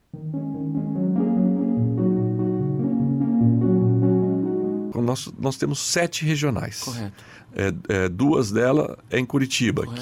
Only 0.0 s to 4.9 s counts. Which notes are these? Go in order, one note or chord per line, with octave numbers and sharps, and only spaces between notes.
D#3
G#3 C#4
D#3
G#3 C#4
F#3
A#3 C#4 G#4
F#3
A#3 C#4 G#4
A#2
F#3 D#4 F#4
A#2
F#3 D#4 F#4
C#3
A#3 C#4
C#3
A#3 C#4
A#2
F#3 C#4 F#4
A#2
F#3 C#4 F#4
G#3
D#4 F#4
G#3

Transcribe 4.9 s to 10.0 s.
Nós, nós temos sete regionais. Correto. É, é, duas delas é em Curitiba, Correto.